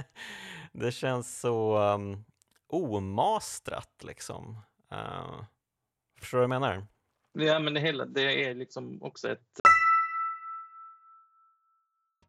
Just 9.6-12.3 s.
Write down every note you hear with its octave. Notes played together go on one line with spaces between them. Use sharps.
E6 B6